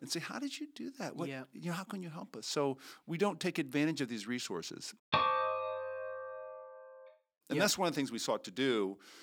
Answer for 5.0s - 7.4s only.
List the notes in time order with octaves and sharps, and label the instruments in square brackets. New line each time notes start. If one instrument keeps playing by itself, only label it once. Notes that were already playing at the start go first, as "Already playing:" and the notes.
[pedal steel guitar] C5 D#5 A5 C#6 D6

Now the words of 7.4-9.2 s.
and that's one of the things we sought to do.